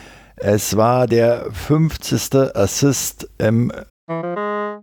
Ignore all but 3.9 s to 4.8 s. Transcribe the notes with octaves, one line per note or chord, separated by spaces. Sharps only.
E3
F3
G#3